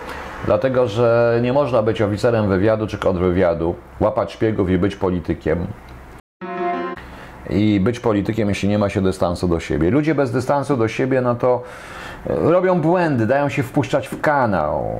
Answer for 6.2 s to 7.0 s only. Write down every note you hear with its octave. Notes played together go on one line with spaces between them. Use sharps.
F#3 F4
F#3 F4
C4 F4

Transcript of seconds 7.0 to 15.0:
I być politykiem, jeśli nie ma się dystansu do siebie. Ludzie bez dystansu do siebie, no to e, robią błędy, dają się wpuszczać w kanał.